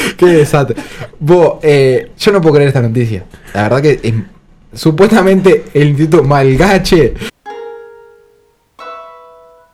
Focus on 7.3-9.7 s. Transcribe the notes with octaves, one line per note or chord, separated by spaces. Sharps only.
G#4 A#4
B4 E5 C#6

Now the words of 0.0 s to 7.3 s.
Qué desastre. Vos, eh, yo no puedo creer esta noticia. La verdad que es- supuestamente el Instituto Malgache